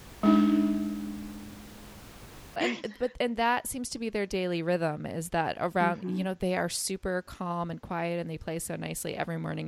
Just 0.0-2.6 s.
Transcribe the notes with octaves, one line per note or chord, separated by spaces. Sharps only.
G#3 D4 D#4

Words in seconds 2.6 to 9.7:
And but and that seems to be their daily rhythm is that around, mm-hmm. you know, they are super calm and quiet, and they play so nicely every morning